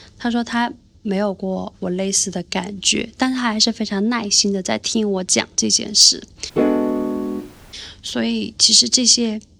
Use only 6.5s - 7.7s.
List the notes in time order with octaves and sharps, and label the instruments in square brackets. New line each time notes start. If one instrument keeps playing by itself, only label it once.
[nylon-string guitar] G#3 A#3 B3 D4 F#4 A4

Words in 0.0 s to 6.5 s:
他说他没有过我类似的感觉，但是他还是非常耐心的在听我讲这件事，